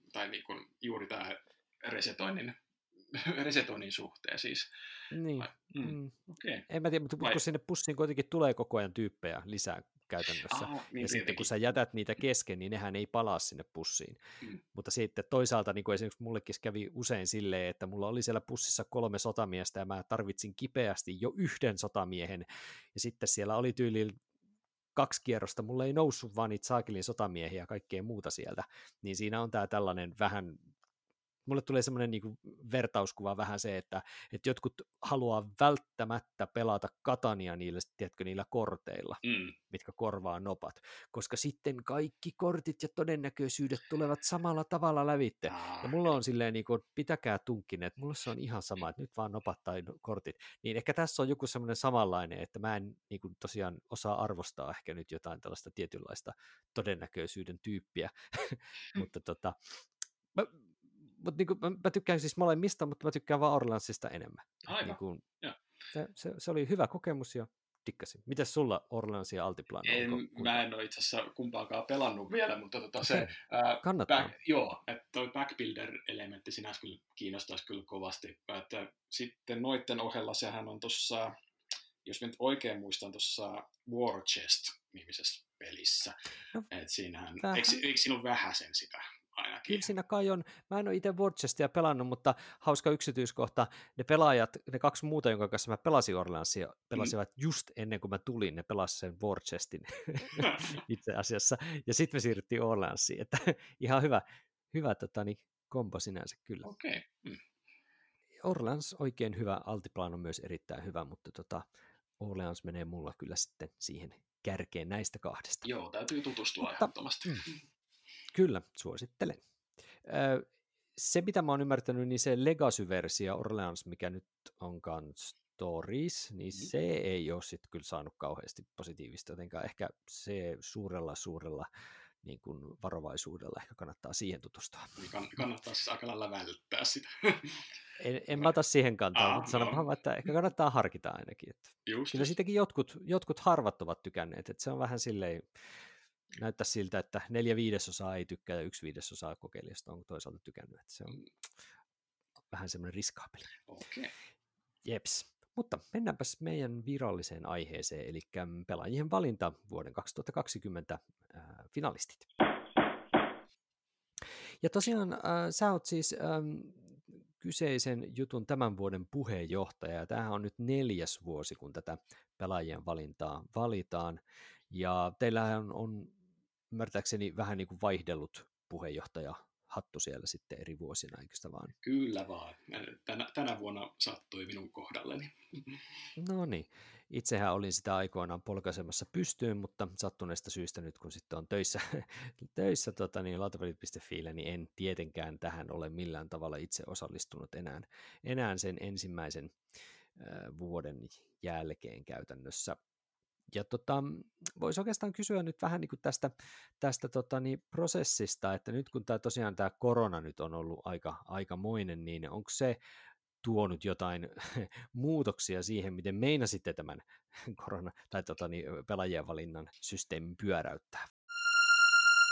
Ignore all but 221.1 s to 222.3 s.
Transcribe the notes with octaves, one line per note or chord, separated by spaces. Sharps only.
F6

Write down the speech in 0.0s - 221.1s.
Tai niin kuin juuri tämä resetoinnin, resetoinnin suhteen siis? Niin. Vai? Mm. Mm. Okay. En mä tiedä, mutta vai? kun sinne pussiin kuitenkin tulee koko ajan tyyppejä lisää käytännössä. Ah, niin ja sitten kun sä jätät niitä kesken, niin nehän ei palaa sinne pussiin. Mm. Mutta sitten toisaalta niin kuin esimerkiksi mullekin kävi usein silleen, että mulla oli siellä pussissa kolme sotamiestä ja mä tarvitsin kipeästi jo yhden sotamiehen. Ja sitten siellä oli tyyli kaksi kierrosta, mulla ei noussut vaan niitä saakilin sotamiehiä ja kaikkea muuta sieltä, niin siinä on tämä tällainen vähän mulle tulee semmoinen niin vertauskuva vähän se, että, että jotkut haluaa välttämättä pelata Katania niillä, tiedätkö, niillä korteilla, mm. mitkä korvaa nopat, koska sitten kaikki kortit ja todennäköisyydet tulevat samalla tavalla lävitte. Ja mulla on silleen, niin kuin, pitäkää tunkkinen, että mulla se on ihan sama, että nyt vaan nopat tai kortit. Niin ehkä tässä on joku semmoinen samanlainen, että mä en niin kuin, tosiaan osaa arvostaa ehkä nyt jotain tällaista tietynlaista todennäköisyyden tyyppiä, mutta tota, mä, mutta niin kuin, mä, mä tykkään siis molemmista, mutta mä tykkään vaan Orlandsista enemmän. Aivan, niin kuin, se, se, se, oli hyvä kokemus ja dikkasin. Mitäs sulla Orlans ja Altiplan? En, onko, mä en ole itse asiassa kumpaakaan pelannut vielä, mutta tota se... Okay. Ää, Kannattaa. Back, joo, että toi backbuilder-elementti sinänsä kyllä kiinnostaisi kyllä kovasti. Että sitten noitten ohella sehän on tuossa, jos nyt oikein muistan, tuossa War Chest-nimisessä pelissä. No, Et siinähän, eikö, eikö siinä ole vähän sen sitä ainakin. Kyllä siinä kai on. Mä en ole itse Warchestia pelannut, mutta hauska yksityiskohta. Ne pelaajat, ne kaksi muuta, jonka kanssa mä pelasin Orleansia, pelasivat mm. just ennen kuin mä tulin. Ne pelasivat sen Warchestin itse asiassa. Ja sitten me siirryttiin Orleansiin. Että ihan hyvä, hyvä tota, niin, kombo sinänsä kyllä. Okei. Okay. Mm. Orleans oikein hyvä, Altiplan on myös erittäin hyvä, mutta tota, Orleans menee mulla kyllä sitten siihen kärkeen näistä kahdesta. Joo, täytyy tutustua mutta, ehdottomasti. Mm. Kyllä, suosittelen. Se, mitä mä oon ymmärtänyt, niin se Legacy-versio Orleans, mikä nyt onkaan Stories, niin mm. se ei ole sitten kyllä saanut kauheasti positiivista, jotenka ehkä se suurella, suurella niin kuin varovaisuudella ehkä kannattaa siihen tutustua. Niin kannattaa siis aika lailla välttää sitä. en, en mä ota siihen kantaa, ah, mutta sanon no. että ehkä kannattaa harkita ainakin. Että just, kyllä siitäkin jotkut, jotkut harvat ovat tykänneet, että se on vähän silleen, näyttää siltä, että neljä viidesosaa ei tykkää ja yksi viidesosaa kokeilijasta on toisaalta tykännyt, että se on vähän semmoinen riskaapeli. Okay. Jeps. Mutta mennäänpäs meidän viralliseen aiheeseen, eli pelaajien valinta vuoden 2020 äh, finalistit. Ja tosiaan äh, sä oot siis ähm, kyseisen jutun tämän vuoden puheenjohtaja, ja tämähän on nyt neljäs vuosi, kun tätä pelaajien valintaa valitaan, ja teillähän on ymmärtääkseni vähän niin kuin vaihdellut puheenjohtaja hattu siellä sitten eri vuosina, eikö sitä vaan? Kyllä vaan. Tänä, tänä vuonna sattui minun kohdalleni. No niin. Itsehän olin sitä aikoinaan polkaisemassa pystyyn, mutta sattuneesta syystä nyt kun sitten on töissä, töissä tota, niin, lautapelit.fi, niin en tietenkään tähän ole millään tavalla itse osallistunut enää, enää sen ensimmäisen äh, vuoden jälkeen käytännössä ja tota, voisi oikeastaan kysyä nyt vähän niin kuin tästä, tästä tota, niin prosessista, että nyt kun tämä tosiaan tämä korona nyt on ollut aika aikamoinen, niin onko se tuonut jotain muutoksia siihen, miten meinasitte tämän korona- tai tota, niin, pelaajien valinnan systeemin pyöräyttää?